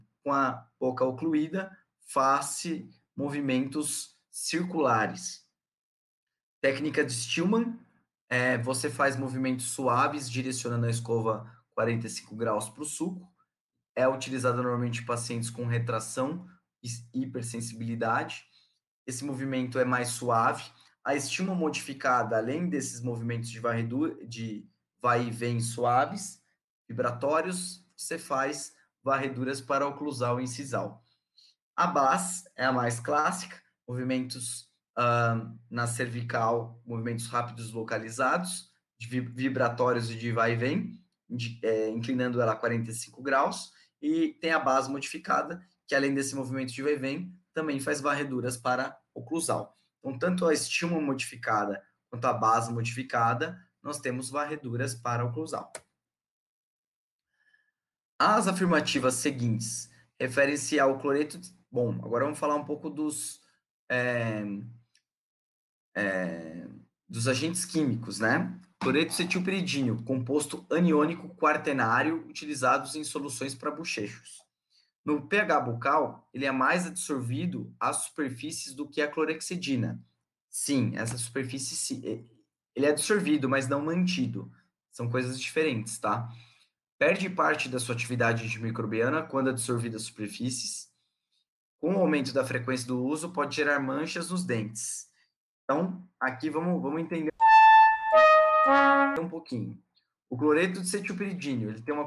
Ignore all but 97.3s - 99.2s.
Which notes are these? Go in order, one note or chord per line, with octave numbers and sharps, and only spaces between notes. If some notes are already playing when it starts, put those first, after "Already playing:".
A5
D#5
C#4